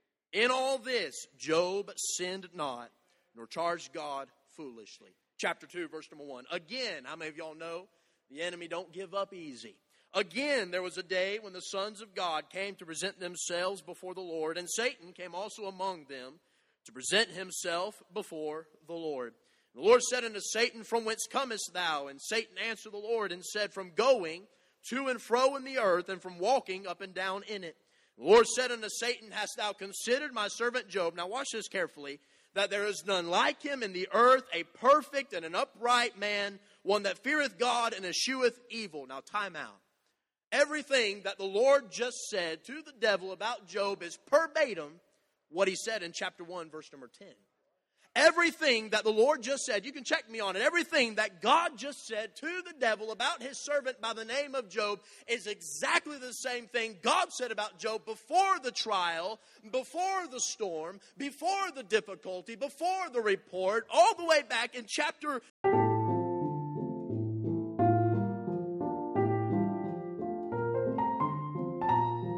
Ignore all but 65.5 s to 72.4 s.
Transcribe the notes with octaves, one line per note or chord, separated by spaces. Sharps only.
G4
A2 A4
F3 C4 F4
D3
F3 A3 C4
A2
E3 A3 E4
A2 F4
G3 A#3 F4
F3
A#3 D4 F4
A2 G4
E3 G3 D4 F4
F3
A3 D4 F4
A#2 A#4
C5
A3 C4
A#5
D3 C6
F3 C4
A5
A#2 A#5
F3